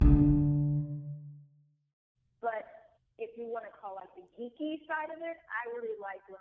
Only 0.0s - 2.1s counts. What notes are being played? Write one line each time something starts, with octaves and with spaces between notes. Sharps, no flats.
D3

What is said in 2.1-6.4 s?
But if you want to call like the geeky side of it, I really like doing